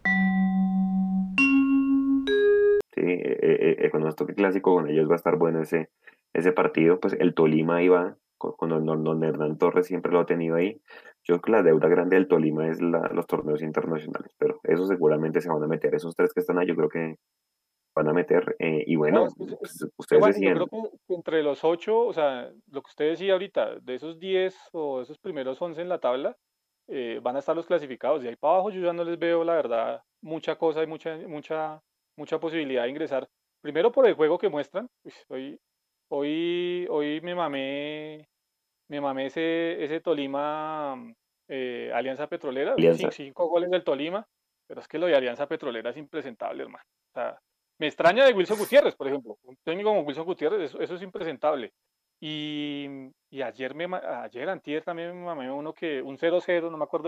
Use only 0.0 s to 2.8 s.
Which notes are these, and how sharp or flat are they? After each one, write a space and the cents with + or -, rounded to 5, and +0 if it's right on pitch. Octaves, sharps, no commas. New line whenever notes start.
F#3 +40
C#4 -30
G#4 -20